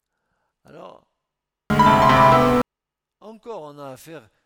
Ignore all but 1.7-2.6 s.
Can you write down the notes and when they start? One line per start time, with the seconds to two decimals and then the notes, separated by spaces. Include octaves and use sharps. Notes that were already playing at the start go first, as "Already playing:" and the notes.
Already playing: D2 G#3 F6
1.79 B5
1.86 C3 A5
2.02 C6
2.09 C3
2.17 D6
2.32 B3 E6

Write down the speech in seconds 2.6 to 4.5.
encore on a affaire,